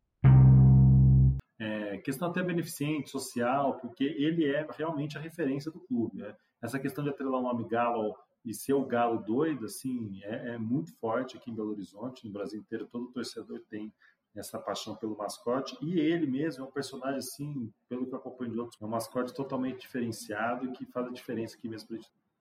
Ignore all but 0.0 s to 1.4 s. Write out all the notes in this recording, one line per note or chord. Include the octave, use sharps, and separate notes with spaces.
C2 C3 D#3 G3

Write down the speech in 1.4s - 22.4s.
é, questão até beneficente, social, porque ele é realmente a referência do clube. Né? Essa questão de atrelar o nome Galo e ser o Galo doido, assim, é, é, muito forte aqui em Belo Horizonte, no Brasil inteiro, todo torcedor tem essa paixão pelo mascote, e ele mesmo é um personagem, assim, pelo que eu acompanho de outros, é um mascote totalmente diferenciado e que faz a diferença aqui mesmo.